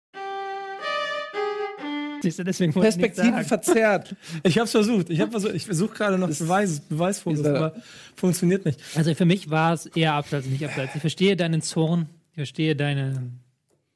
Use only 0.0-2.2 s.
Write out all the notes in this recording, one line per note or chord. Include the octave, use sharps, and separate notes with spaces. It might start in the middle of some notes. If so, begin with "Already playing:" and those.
G4
D5 D#5
G4 G#4
D4